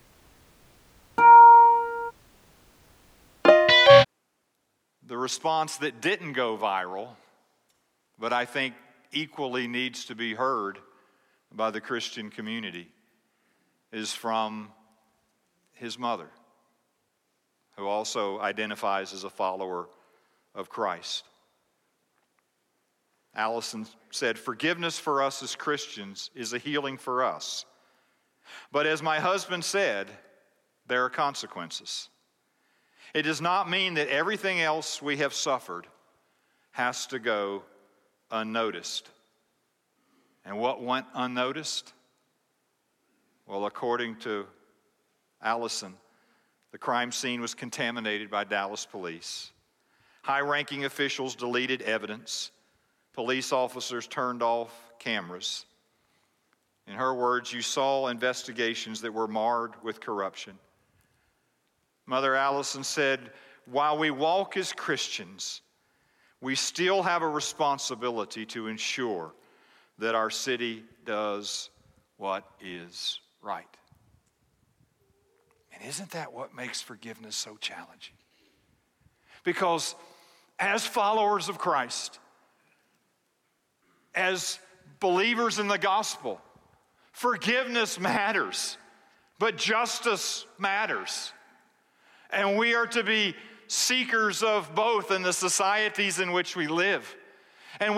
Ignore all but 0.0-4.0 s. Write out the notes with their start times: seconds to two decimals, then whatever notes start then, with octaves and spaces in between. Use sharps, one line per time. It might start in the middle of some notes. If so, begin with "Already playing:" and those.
1.18 A#4
3.45 F4 D#5
3.70 B4
3.86 B2 C#5 G5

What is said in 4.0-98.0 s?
The response that didn't go viral but I think equally needs to be heard by the Christian community is from his mother, who also identifies as a follower of Christ. Allison said, Forgiveness for us as Christians is a healing for us. But as my husband said, there are consequences. It does not mean that everything else we have suffered has to go unnoticed. And what went unnoticed? Well, according to Allison, the crime scene was contaminated by Dallas police. High ranking officials deleted evidence. Police officers turned off cameras. In her words, you saw investigations that were marred with corruption. Mother Allison said, While we walk as Christians, we still have a responsibility to ensure that our city does what is right. And isn't that what makes forgiveness so challenging? Because as followers of Christ, as believers in the gospel, forgiveness matters, but justice matters. And we are to be seekers of both in the societies in which we live. And